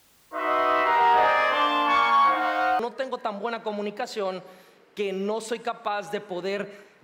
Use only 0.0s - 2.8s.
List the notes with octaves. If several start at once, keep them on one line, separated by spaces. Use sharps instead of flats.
D#4 F#4 B4 D#5 E5 C6
G4 G#4 A#4 F#5 A#5
C4 G#4 C5 D5 D#5
A#3 D4 A5 C6 D6
A#3 G#5 C#6
D#4 C5 F5 F#5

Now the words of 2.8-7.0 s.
no tengo tan buena comunicación que no soy capaz de poder